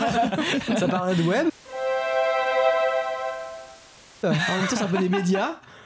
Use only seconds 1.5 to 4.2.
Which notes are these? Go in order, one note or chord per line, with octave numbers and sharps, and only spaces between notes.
C5 E5 G5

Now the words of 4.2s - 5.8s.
En même temps, c'est un peu des médias.